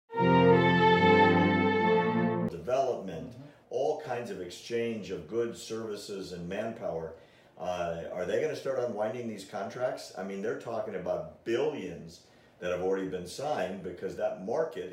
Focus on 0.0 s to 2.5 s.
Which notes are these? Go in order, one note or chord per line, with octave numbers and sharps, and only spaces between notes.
F2 C3 F3 A#4
A4
G2 F3 C4
A4
A#2 F3 A3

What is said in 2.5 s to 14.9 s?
development, all kinds of exchange of goods, services, and manpower. Uh, are they going to start unwinding these contracts? I mean, they're talking about billions that have already been signed because that market